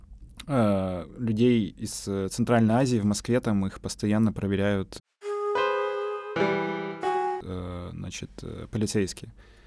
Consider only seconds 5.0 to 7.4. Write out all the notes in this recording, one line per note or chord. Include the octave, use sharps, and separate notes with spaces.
G#4
B4 C5
E3 G3
F#4 G#5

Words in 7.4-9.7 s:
э, значит, э, полицейские.